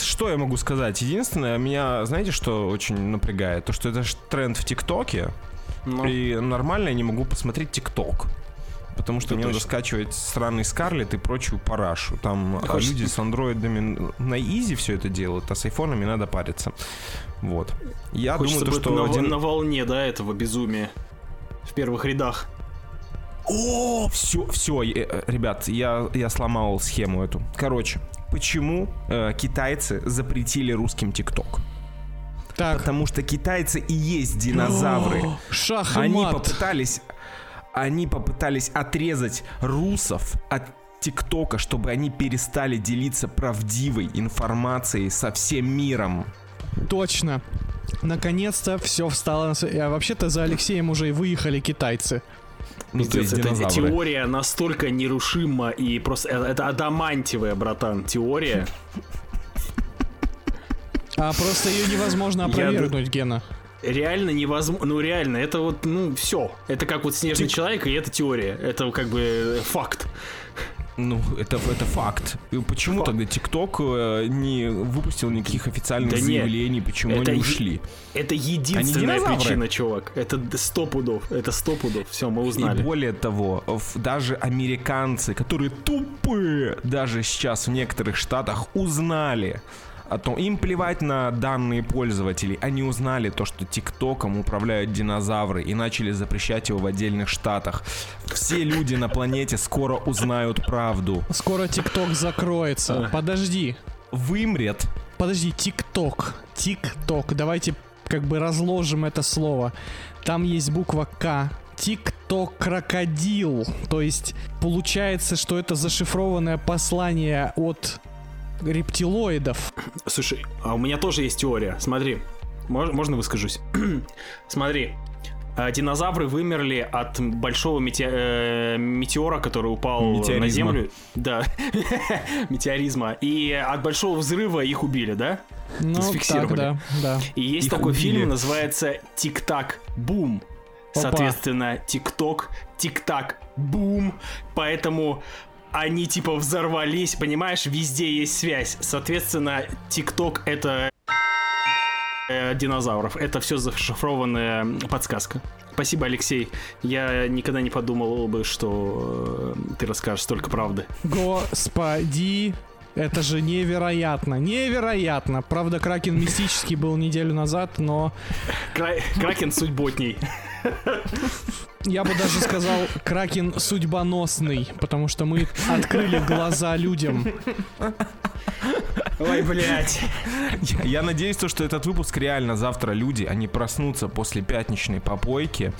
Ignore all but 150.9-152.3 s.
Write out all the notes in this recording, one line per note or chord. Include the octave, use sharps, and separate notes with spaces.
A#5 E6 G6 C7
D7 D#7 F7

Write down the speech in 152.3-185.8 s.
э, динозавров. Это все зашифрованная подсказка. Спасибо, Алексей. Я никогда не подумал бы, что э, ты расскажешь столько правды. Господи, это же невероятно, невероятно. Правда, Кракен мистический был неделю назад, но Кра- Кракен судьботней. Я бы даже сказал Кракен судьбоносный, потому что мы открыли глаза людям. Ой, блядь. Я, я надеюсь, то, что этот выпуск реально завтра люди, они проснутся после пятничной попойки,